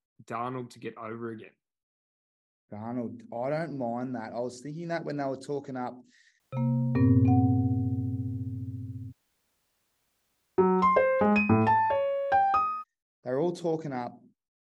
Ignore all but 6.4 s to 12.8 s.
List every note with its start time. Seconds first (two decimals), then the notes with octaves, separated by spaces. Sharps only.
6.52 C3 A#3
6.95 G2 A#2 B3 C4
7.25 C4 F#5
10.58 F#3
10.82 C6
10.96 C5
11.21 G#3
11.36 D#7
11.49 A2
11.67 A5
11.90 C#5
12.32 G5
12.54 D#6